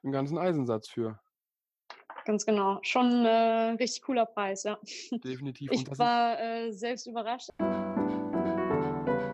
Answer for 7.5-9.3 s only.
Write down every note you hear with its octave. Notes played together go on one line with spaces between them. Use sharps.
G2 F#3 B3 E4
A2 G3 B3 D4
F#2 E3 G3 B3 E4
E4
F#4
E2 D3 G3 A4
C#3 G3 B3 B4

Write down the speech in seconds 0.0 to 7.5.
einen ganzen Eisensatz für. Ganz genau. Schon äh, richtig cooler Preis, ja. Definitiv. Ich war äh, selbst überrascht,